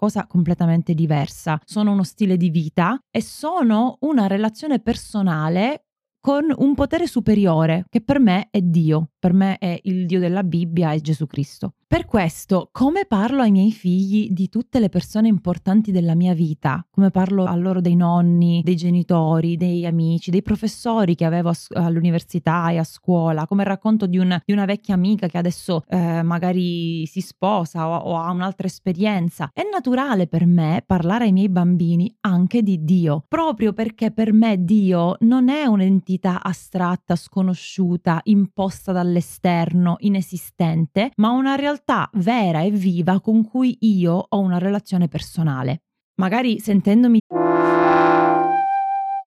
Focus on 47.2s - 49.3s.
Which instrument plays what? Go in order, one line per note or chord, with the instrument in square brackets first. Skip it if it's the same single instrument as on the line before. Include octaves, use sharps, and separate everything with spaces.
[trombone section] E3 D4 F4
[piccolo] G5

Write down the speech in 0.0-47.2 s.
cosa completamente diversa, sono uno stile di vita e sono una relazione personale con un potere superiore che per me è Dio, per me è il Dio della Bibbia e Gesù Cristo. Per questo, come parlo ai miei figli di tutte le persone importanti della mia vita, come parlo a loro dei nonni, dei genitori, dei amici, dei professori che avevo all'università e a scuola, come racconto di, un, di una vecchia amica che adesso eh, magari si sposa o, o ha un'altra esperienza, è naturale per me parlare ai miei bambini anche di Dio, proprio perché per me Dio non è un'entità astratta, sconosciuta, imposta dall'esterno, inesistente, ma una realtà vera e viva con cui io ho una relazione personale. Magari sentendomi